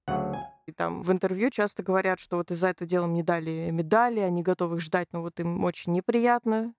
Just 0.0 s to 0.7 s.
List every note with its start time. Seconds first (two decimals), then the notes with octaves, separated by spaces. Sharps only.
0.08 D2 C#3 F#3 A3 F#5
0.33 G#5